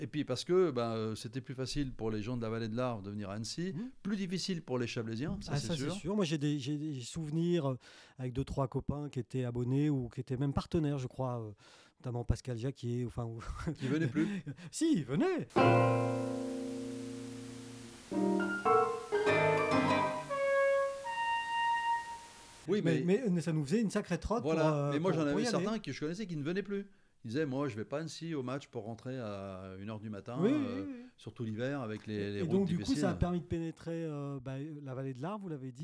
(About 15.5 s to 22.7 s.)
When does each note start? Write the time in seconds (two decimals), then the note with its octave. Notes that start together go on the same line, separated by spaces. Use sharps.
15.56 A#2 C4 B4 F5
18.11 G3 D#4 F4
18.40 F6
18.65 A4 A#4 F#5 C6 C#6 E6
19.12 G#4 A#5 G6
19.26 G#1 A3 D4 D#5 D#6 A6
19.57 D6
19.71 G1 C4 B4 A#5 C6
19.88 D#4 G4 B5
20.30 C#5
21.06 A#5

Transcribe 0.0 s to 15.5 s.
Et puis parce que ben, euh, c'était plus facile pour les gens de la vallée de l'Arve de venir à Annecy, Mhm. plus difficile pour les Chablaisiens, ça Ah, c'est sûr. Moi, j'ai des, des souvenirs euh, avec deux, trois copains qui étaient abonnés ou qui étaient même partenaires, je crois, euh, notamment Pascal Jacquier. Enfin, Qui venait plus. si, ils venaient.